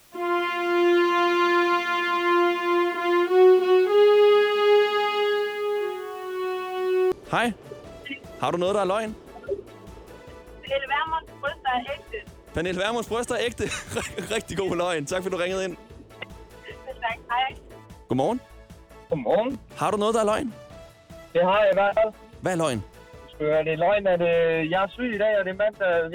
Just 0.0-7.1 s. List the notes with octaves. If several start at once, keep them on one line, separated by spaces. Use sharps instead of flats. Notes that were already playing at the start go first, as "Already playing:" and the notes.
F4
F4
F#4
F#4
G#4
F#4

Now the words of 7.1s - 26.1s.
Hej. Har du noget, der er løgn? Pernille Vermunds bryster er ægte. Pernille Vermunds bryster er ægte. Rigtig god løgn. Tak fordi du ringede ind. Tak, hej. Godmorgen. Godmorgen. Har du noget, der er løgn? Det har jeg i hvert fald. Hvad er løgn? Øh, det er løgn, at øh, jeg er syg i dag, og det er mandag.